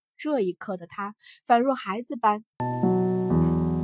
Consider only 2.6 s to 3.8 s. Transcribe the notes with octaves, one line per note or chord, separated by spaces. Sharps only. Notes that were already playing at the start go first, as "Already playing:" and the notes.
Already playing: B2 A5
F#3
E2